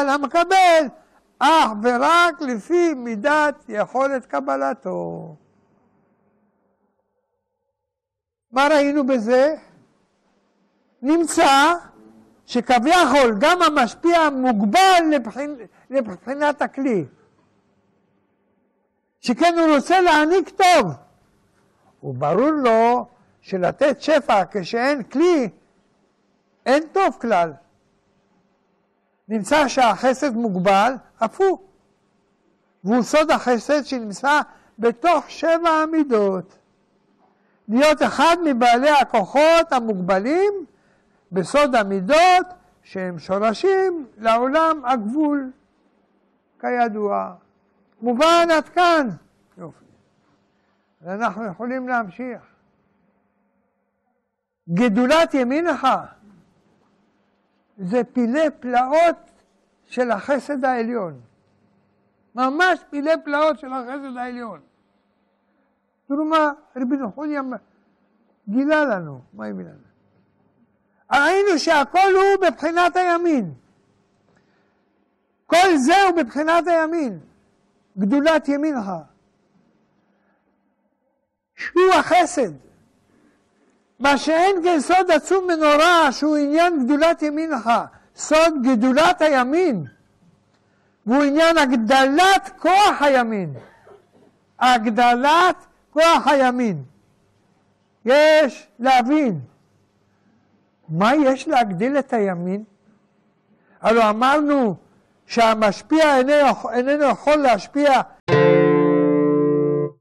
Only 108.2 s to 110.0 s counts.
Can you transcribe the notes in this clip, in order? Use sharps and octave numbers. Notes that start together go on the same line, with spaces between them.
D3 F3